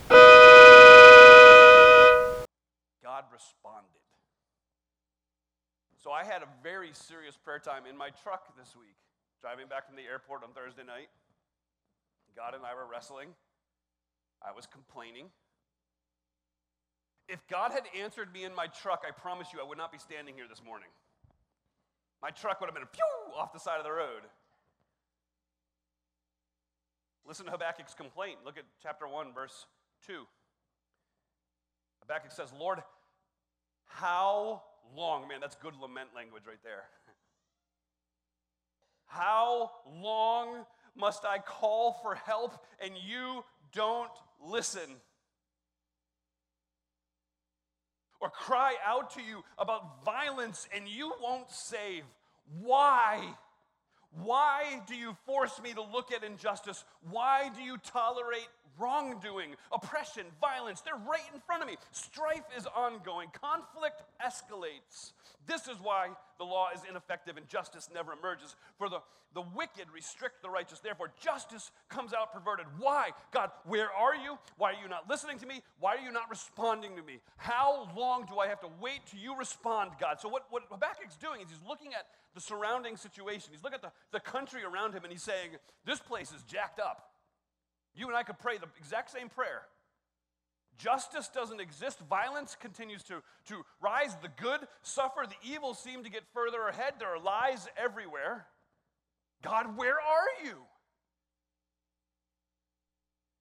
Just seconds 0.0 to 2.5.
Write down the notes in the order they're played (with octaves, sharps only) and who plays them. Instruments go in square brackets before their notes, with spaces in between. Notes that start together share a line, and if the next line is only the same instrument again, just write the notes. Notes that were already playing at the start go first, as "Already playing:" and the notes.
[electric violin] B4 D#5